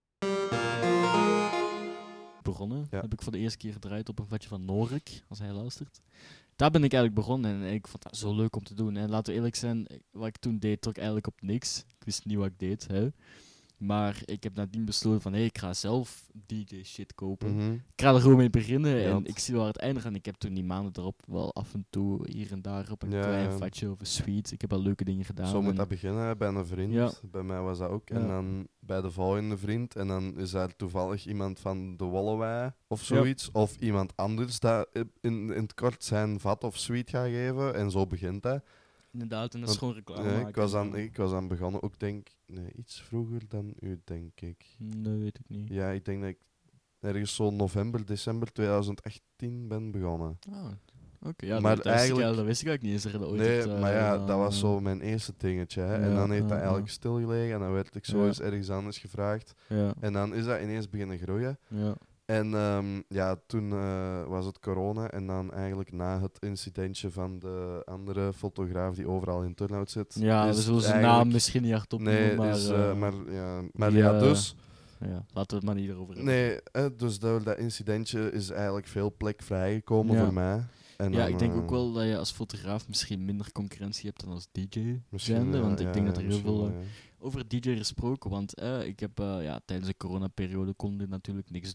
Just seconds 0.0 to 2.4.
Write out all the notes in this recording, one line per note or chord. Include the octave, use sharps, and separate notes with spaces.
G3
A#2 A#3
F3 F4
A#4
G#3 G#4
F4